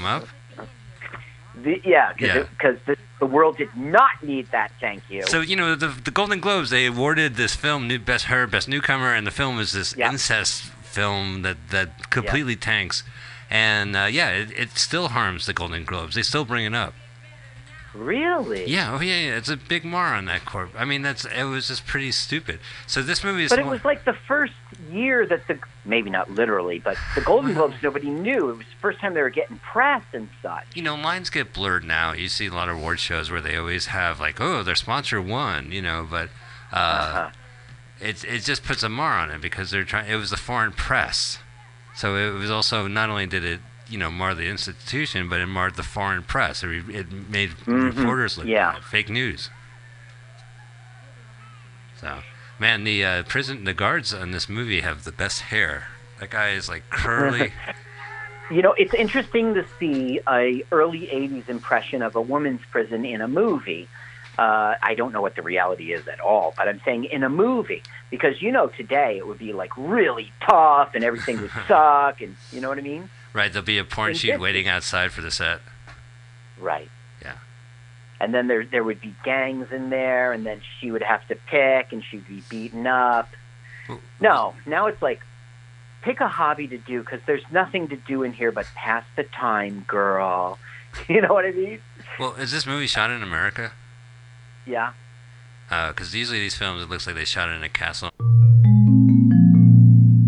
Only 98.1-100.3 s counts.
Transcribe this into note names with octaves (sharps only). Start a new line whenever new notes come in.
A#2
C3
G#3
C4
A#3
F3
A#2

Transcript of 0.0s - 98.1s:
up. The, yeah, Yeah. because the, the world did not need that. Thank you. So you know the the Golden Globes they awarded this film new best her best newcomer, and the film is this Yeah. incest film that that completely tanks, and uh, yeah, it, it still harms the Golden Globes. They still bring it up. Really? Yeah, oh yeah, yeah, it's a big mar on that corp. I mean, that's it was just pretty stupid. So this movie is. But it was like the first year that the maybe not literally, but the Golden Globes nobody knew. It was the first time they were getting press and such. you know, lines get blurred now. You see a lot of award shows where they always have like, oh, their sponsor won, you know, but uh, Uh-huh. it it just puts a mar on it because they're trying. It was the foreign press, so it was also not only did it you know mar the institution, but it marred the foreign press. It, made Mhm. reporters look Yeah. bad, fake news. So, man, the uh, prison, the guards in this movie have the best hair. That guy is like curly. You know, it's interesting to see a early '80s impression of a women's prison in a movie. Uh, I don't know what the reality is at all, but I'm saying in a movie because you know today it would be like really tough and everything would suck, and you know what I mean? Right, there'll be a porn shoot waiting outside for the set. Right. Yeah. And then there there would be gangs in there, and then she would have to pick, and she'd be beaten up. No, now it's like pick a hobby to do because there's nothing to do in here but pass the time, girl. You know what I mean? Well, is this movie shot in America? Yeah. Uh, because usually these films, it looks like they shot it in a castle